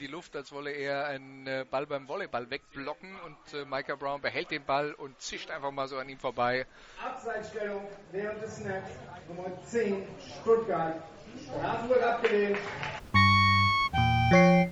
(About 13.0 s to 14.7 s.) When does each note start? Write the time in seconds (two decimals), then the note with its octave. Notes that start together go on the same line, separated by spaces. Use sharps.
13.14 G2 C#6 A#6
13.93 E2 A#2 G5
14.31 F3 C#5 C7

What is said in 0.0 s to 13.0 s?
die Luft, als wolle er einen äh, Ball beim Volleyball wegblocken und äh, Micah Brown behält den Ball und zischt einfach mal so an ihm vorbei. Abseitsstellung während des Snaps, Nummer 10, Stuttgart. Strafen wird abgelehnt.